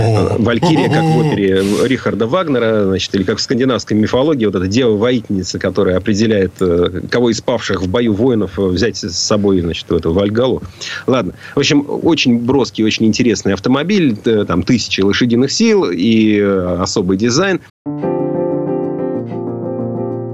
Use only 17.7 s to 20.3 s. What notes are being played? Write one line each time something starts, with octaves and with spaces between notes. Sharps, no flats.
D3
F3 C4 G4
D3
F3 C4 G4
D3
F3 C4 G4
D3
F3 C4 G4
A#2
F3 C4 G4
A#2
F3 C4 G4
A#2
F3 C4 G4
A#2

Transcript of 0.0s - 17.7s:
Valkyria, как в опере Рихарда Вагнера, значит, или как в скандинавской мифологии, вот эта дева-воительница, которая определяет, кого из павших в бою воинов взять с собой, значит, в эту Вальгалу. Ладно. В общем, очень броский, очень интересный автомобиль, там тысячи лошадиных сил и особый дизайн.